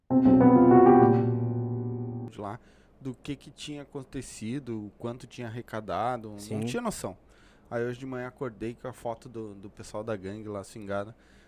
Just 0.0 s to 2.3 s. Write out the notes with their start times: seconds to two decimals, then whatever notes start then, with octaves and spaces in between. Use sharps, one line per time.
0.10 B2 C4
0.25 B1 C4
0.41 B1 B3
0.56 B2 F4
0.71 B2 F#4
0.86 B2 G4
1.01 A#2
1.16 A#2